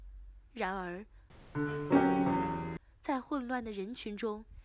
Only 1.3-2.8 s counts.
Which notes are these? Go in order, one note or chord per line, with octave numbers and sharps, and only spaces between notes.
D3
F#3 C#4 G4
E2